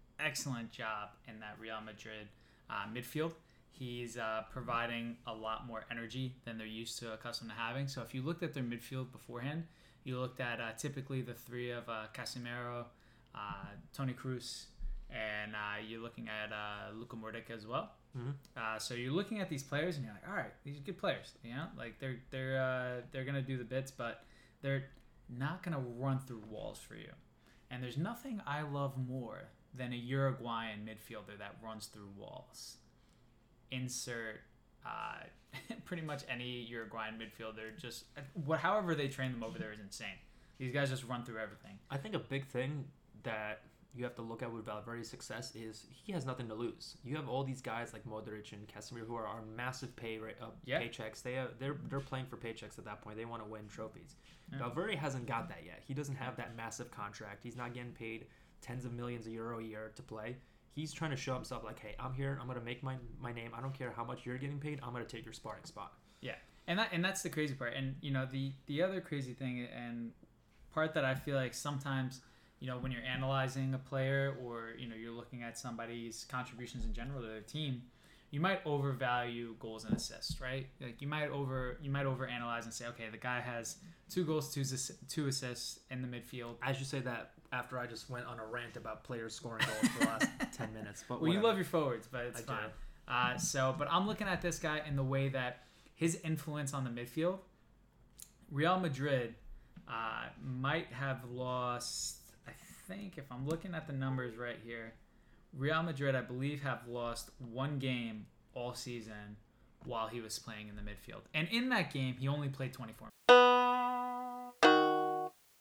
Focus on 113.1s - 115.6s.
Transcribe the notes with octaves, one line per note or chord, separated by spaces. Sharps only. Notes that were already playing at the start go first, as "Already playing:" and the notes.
B3
D#3 F#4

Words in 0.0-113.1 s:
excellent job in that Real Madrid uh, midfield. He's uh, providing a lot more energy than they're used to accustomed to having. So if you looked at their midfield beforehand, you looked at uh, typically the three of uh, Casemiro, uh, Toni Kroos, and uh, you're looking at uh, Luka Modric as well. Mhm. Uh, so you're looking at these players and you're like, all right, these are good players. You know, like they're they're uh, they're gonna do the bits, but they're not gonna run through walls for you. And there's nothing I love more than a Uruguayan midfielder that runs through walls. Insert uh, pretty much any Uruguayan midfielder. Just what, however they train them over there is insane. These guys just run through everything. I think a big thing that you have to look at with Valverde's success is he has nothing to lose. You have all these guys like Modric and Casemiro who are on massive pay rate, uh, paychecks. They have, they're they're playing for paychecks at that point. They want to win trophies. Yeah. Valverde hasn't got that yet. He doesn't have that massive contract. He's not getting paid tens of millions of euro a year to play. He's trying to show himself like, hey, I'm here. I'm gonna make my my name. I don't care how much you're getting paid. I'm gonna take your sparring spot. Yeah, and that and that's the crazy part. And you know the the other crazy thing and part that I feel like sometimes you know when you're analyzing a player or you know you're looking at somebody's contributions in general to their team, you might overvalue goals and assists, right? Like you might over you might overanalyze and say, okay, the guy has two goals, two two assists in the midfield. As you say that after I just went on a rant about players scoring goals for the last ten minutes. But Well, you love your forwards, but it's I do. fine. Uh, so, but I'm looking at this guy in the way that his influence on the midfield, Real Madrid uh, might have lost. I think if I'm looking at the numbers right here, Real Madrid, I believe, have lost one game all season while he was playing in the midfield, and in that game, he only played 24